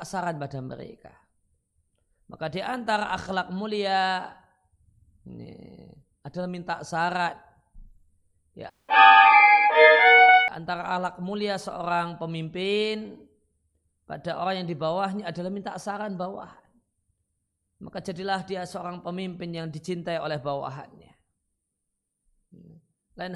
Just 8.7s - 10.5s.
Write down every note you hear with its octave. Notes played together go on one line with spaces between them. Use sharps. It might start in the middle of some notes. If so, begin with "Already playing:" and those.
G5 A5 D6 D#6 F#6 G#6
G#5 C7 D7
A#4 D#5 G#6 A6 C7
F#5